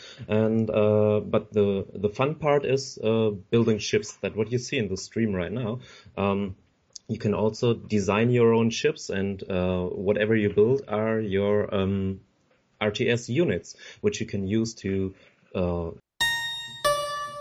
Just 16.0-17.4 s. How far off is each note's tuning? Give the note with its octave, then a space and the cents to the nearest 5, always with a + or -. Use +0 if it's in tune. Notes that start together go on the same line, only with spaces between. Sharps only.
A#5 -10
D5 -15